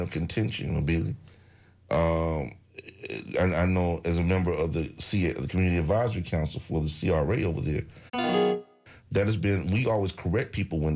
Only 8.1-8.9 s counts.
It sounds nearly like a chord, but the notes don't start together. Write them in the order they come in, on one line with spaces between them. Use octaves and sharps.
B3 F4 D#3 F#3 G#4